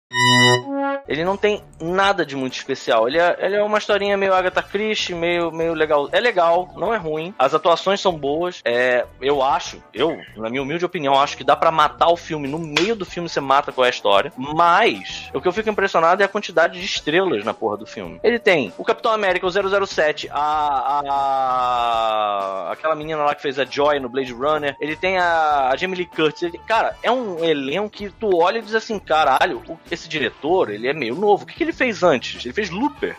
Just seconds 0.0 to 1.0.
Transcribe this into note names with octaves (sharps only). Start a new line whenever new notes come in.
B2 B5 A#6
C#4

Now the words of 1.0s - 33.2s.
Ele não tem nada de muito especial. Ele é, ele é uma historinha meio Agatha Christie, meio, meio legal. É legal, não é ruim. As atuações são boas. É, eu acho, eu, na minha humilde opinião, acho que dá pra matar o filme. No meio do filme você mata qual é a história. Mas, o que eu fico impressionado é a quantidade de estrelas na porra do filme. Ele tem o Capitão América, o 007, a, a aquela menina lá que fez a Joy no Blade Runner. Ele tem a, a Jamie Lee Curtis. Ele- cara, é um elenco que tu olha e diz assim, caralho, o- esse diretor, ele é meio novo. O que, que ele fez antes? Ele fez Looper.